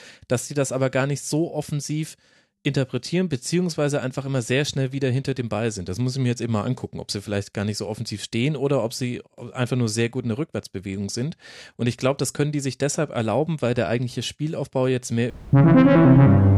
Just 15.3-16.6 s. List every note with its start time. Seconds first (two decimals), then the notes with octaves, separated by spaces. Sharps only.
15.53 C#3
15.64 E3
15.74 C4
15.85 C#4
15.95 E3
16.05 C3
16.16 C#3
16.26 G2